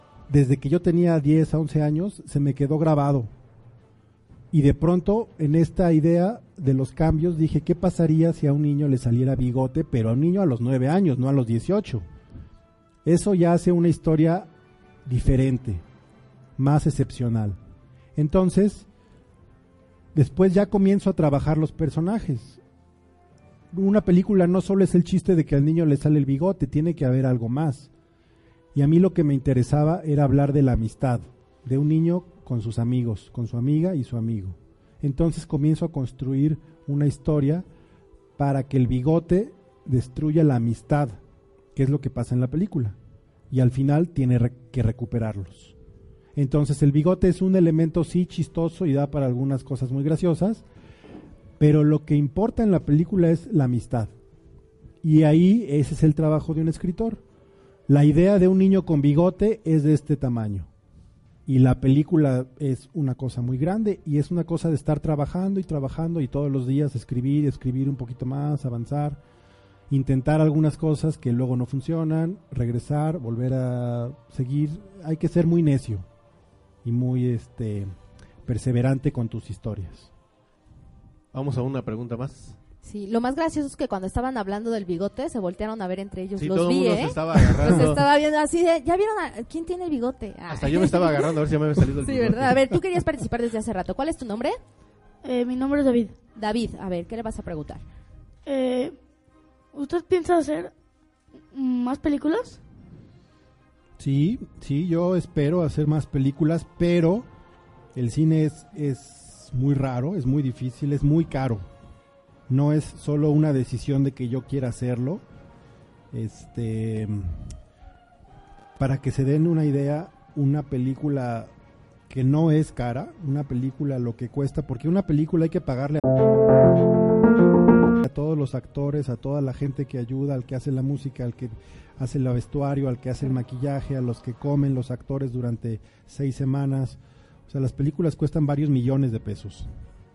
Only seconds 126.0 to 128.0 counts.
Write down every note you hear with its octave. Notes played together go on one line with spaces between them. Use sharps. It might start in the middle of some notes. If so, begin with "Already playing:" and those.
C3
A3
A3
C3
F3
A3
A3
A3
A#3
F3
A#3
A#3
A#3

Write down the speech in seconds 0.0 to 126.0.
desde que yo tenía 10 a 11 años, se me quedó grabado. Y de pronto, en esta idea de los cambios, dije, ¿qué pasaría si a un niño le saliera bigote, pero a un niño a los 9 años, no a los 18? Eso ya hace una historia diferente, más excepcional. Entonces, después ya comienzo a trabajar los personajes. Una película no solo es el chiste de que al niño le sale el bigote, tiene que haber algo más. Y a mí lo que me interesaba era hablar de la amistad, de un niño con sus amigos, con su amiga y su amigo. Entonces comienzo a construir una historia para que el bigote destruya la amistad, que es lo que pasa en la película. Y al final tiene que recuperarlos. Entonces el bigote es un elemento sí chistoso y da para algunas cosas muy graciosas, pero lo que importa en la película es la amistad. Y ahí ese es el trabajo de un escritor. La idea de un niño con bigote es de este tamaño. Y la película es una cosa muy grande y es una cosa de estar trabajando y trabajando y todos los días escribir, escribir un poquito más, avanzar, intentar algunas cosas que luego no funcionan, regresar, volver a seguir. Hay que ser muy necio y muy este perseverante con tus historias. Vamos a una pregunta más. Sí, lo más gracioso es que cuando estaban hablando del bigote se voltearon a ver entre ellos. Sí, Los todo el vi, mundo ¿eh? se estaba Los agarrando. estaba viendo así de, ¿ya vieron a, quién tiene el bigote? Ah. Hasta yo me estaba agarrando a ver si ya me había salido el Sí, bigote. ¿verdad? A ver, tú querías participar desde hace rato. ¿Cuál es tu nombre? Eh, mi nombre es David. David, a ver, ¿qué le vas a preguntar? Eh, ¿Usted piensa hacer más películas? Sí, sí, yo espero hacer más películas, pero el cine es, es muy raro, es muy difícil, es muy caro. No es solo una decisión de que yo quiera hacerlo. Este, para que se den una idea, una película que no es cara, una película lo que cuesta, porque una película hay que pagarle